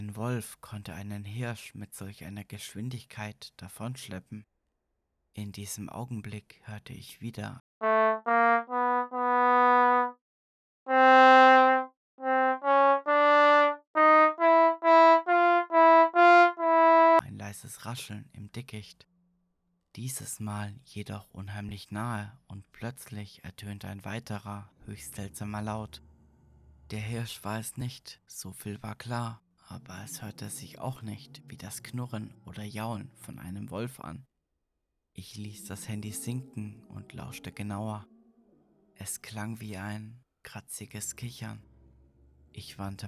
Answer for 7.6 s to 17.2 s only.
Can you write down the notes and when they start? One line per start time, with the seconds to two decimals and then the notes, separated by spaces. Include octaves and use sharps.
7.82 A3
8.27 A#3
8.70 B3
9.14 B3
10.89 C4
12.21 C4
12.64 C#4
13.09 D4
13.96 D#4
14.40 E4
14.84 E4
15.28 F4
15.72 E4
16.16 F4
16.60 E4